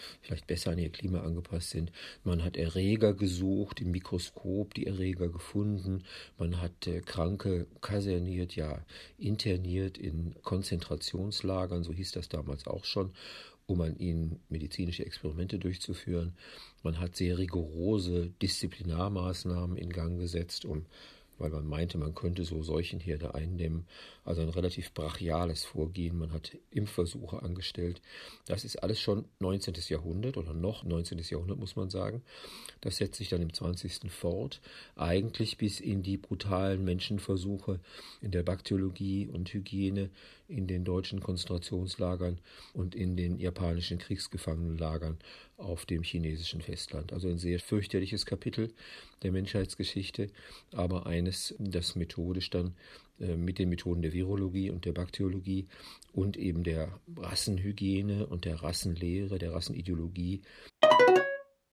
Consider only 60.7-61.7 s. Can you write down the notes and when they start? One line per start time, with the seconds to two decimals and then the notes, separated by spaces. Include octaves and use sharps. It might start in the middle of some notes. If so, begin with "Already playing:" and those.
60.83 D#5
60.91 B5
60.99 B4
61.07 F#4
61.16 C#5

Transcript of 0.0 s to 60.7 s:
vielleicht besser an ihr Klima angepasst sind. Man hat Erreger gesucht, im Mikroskop die Erreger gefunden. Man hat äh, Kranke kaserniert, ja, interniert in Konzentrationslagern, so hieß das damals auch schon, um an ihnen medizinische Experimente durchzuführen. Man hat sehr rigorose Disziplinarmaßnahmen in Gang gesetzt, um weil man meinte, man könnte so Seuchenherde eindämmen. Also ein relativ brachiales Vorgehen. Man hat Impfversuche angestellt. Das ist alles schon 19. Jahrhundert oder noch 19. Jahrhundert, muss man sagen. Das setzt sich dann im 20. fort. Eigentlich bis in die brutalen Menschenversuche in der Bakteriologie und Hygiene in den deutschen Konzentrationslagern und in den japanischen Kriegsgefangenenlagern auf dem chinesischen Festland. Also ein sehr fürchterliches Kapitel der Menschheitsgeschichte, aber eines, das methodisch dann äh, mit den Methoden der Virologie und der Bakteriologie und eben der Rassenhygiene und der Rassenlehre, der Rassenideologie